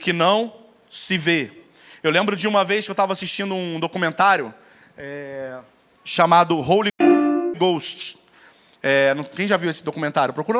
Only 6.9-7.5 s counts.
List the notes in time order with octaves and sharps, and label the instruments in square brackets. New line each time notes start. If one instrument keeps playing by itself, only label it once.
[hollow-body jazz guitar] D4 F4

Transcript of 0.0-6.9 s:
que não se vê. Eu lembro de uma vez que eu estava assistindo um documentário é, chamado Holy